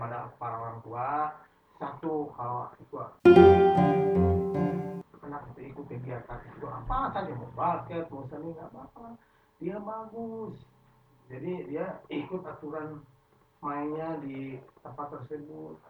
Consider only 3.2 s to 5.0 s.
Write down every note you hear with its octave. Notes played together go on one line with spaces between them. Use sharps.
F4
F2 G4
D3 F3
F2
D3 F3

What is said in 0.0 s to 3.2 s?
pada para orang tua satu kalau itu